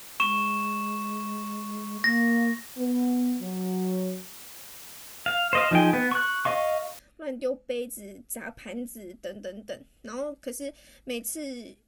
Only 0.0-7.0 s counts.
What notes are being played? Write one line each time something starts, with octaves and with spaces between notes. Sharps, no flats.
G#3 C#6 E7
A#3 A#6
B3
F#3
F5
C5 D#5 F5
F3 D#4 G#4 G5
B3
C#6 F#6
D#5 F5 C#6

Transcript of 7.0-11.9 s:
乱丢杯子、砸盘子等等等。然后可是每次。